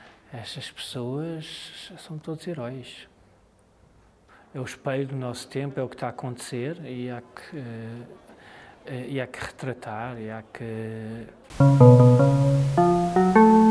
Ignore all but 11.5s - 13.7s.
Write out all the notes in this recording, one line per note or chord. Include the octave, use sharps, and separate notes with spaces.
C#3
B2
B2
C#3
F3
F#3
A3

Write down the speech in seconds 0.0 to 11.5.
estas pessoas são todos heróis. É o espelho do nosso tempo, é o que está a acontecer e há que, eh, e há que retratar, e há que